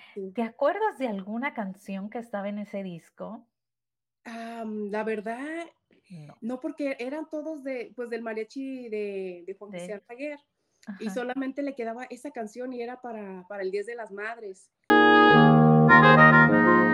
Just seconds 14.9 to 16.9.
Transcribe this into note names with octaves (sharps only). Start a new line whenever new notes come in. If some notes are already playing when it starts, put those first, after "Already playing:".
Already playing: A#2 A#3 D#4 G#4
D#2 D#3 A#3
D#2 D#3 A#3 F4 A#4
G#4 C5
A#4 D#5
F4 A#4
G#2 F3 A#3 D#4
F4